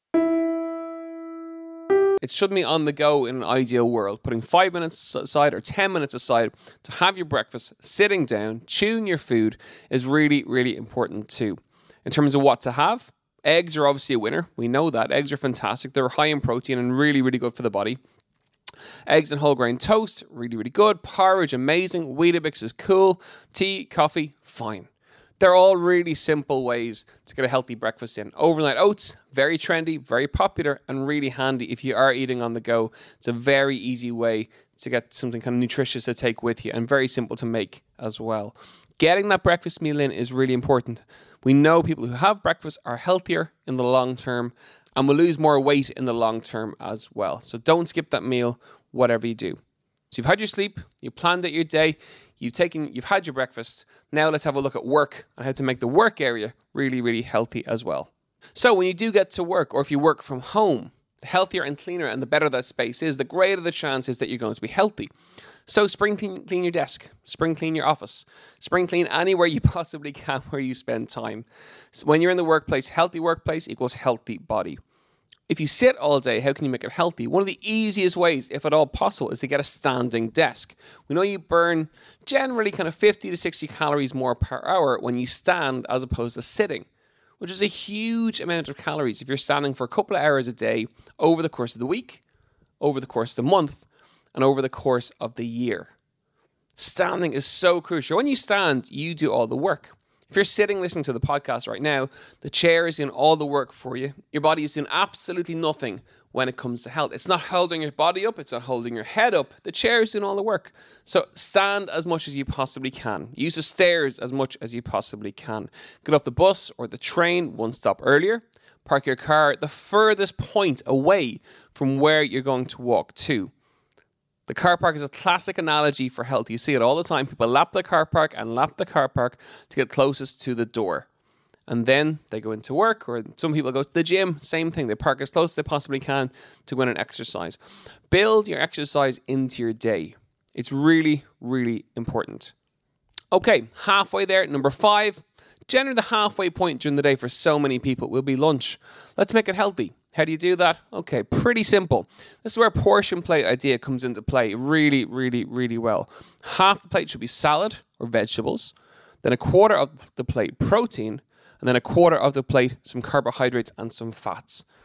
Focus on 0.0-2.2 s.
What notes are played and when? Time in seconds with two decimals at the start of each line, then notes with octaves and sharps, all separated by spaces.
0.14 E4
1.90 G4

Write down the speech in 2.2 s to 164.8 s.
It shouldn't be on the go in an ideal world. Putting five minutes aside or 10 minutes aside to have your breakfast, sitting down, chewing your food is really, really important too. In terms of what to have, eggs are obviously a winner. We know that. Eggs are fantastic. They're high in protein and really, really good for the body. Eggs and whole grain toast, really, really good. Porridge, amazing. Weetabix is cool. Tea, coffee, fine. They're all really simple ways to get a healthy breakfast in. Overnight oats, very trendy, very popular, and really handy if you are eating on the go. It's a very easy way to get something kind of nutritious to take with you and very simple to make as well. Getting that breakfast meal in is really important. We know people who have breakfast are healthier in the long term and will lose more weight in the long term as well. So don't skip that meal, whatever you do. So you've had your sleep, you planned out your day, you've taken, you've had your breakfast. Now let's have a look at work and how to make the work area really, really healthy as well. So when you do get to work, or if you work from home, healthier and cleaner and the better that space is, the greater the chance is that you're going to be healthy. So spring clean, clean your desk, spring clean your office, spring clean anywhere you possibly can where you spend time. So when you're in the workplace, healthy workplace equals healthy body. If you sit all day, how can you make it healthy? One of the easiest ways, if at all possible, is to get a standing desk. We know you burn generally kind of 50 to 60 calories more per hour when you stand as opposed to sitting, which is a huge amount of calories if you're standing for a couple of hours a day over the course of the week, over the course of the month, and over the course of the year. Standing is so crucial. When you stand, you do all the work. If you're sitting listening to the podcast right now, the chair is doing all the work for you. Your body is doing absolutely nothing when it comes to health. It's not holding your body up, it's not holding your head up. The chair is doing all the work. So stand as much as you possibly can. Use the stairs as much as you possibly can. Get off the bus or the train one stop earlier. Park your car at the furthest point away from where you're going to walk to. The car park is a classic analogy for health. You see it all the time. People lap the car park and lap the car park to get closest to the door. And then they go into work, or some people go to the gym. Same thing. They park as close as they possibly can to go and exercise. Build your exercise into your day. It's really, really important. Okay, halfway there. Number five, generally the halfway point during the day for so many people will be lunch. Let's make it healthy. How do you do that? Okay, pretty simple. This is where portion plate idea comes into play really, really, really well. Half the plate should be salad or vegetables, then a quarter of the plate protein, and then a quarter of the plate some carbohydrates and some fats.